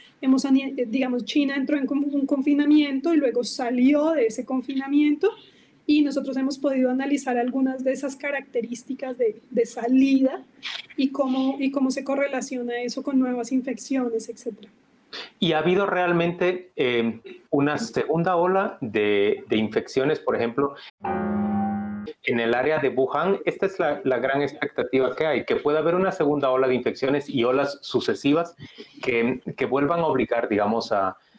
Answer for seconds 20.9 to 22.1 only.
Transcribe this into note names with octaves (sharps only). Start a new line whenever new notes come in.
F2 G#2 F#3 G5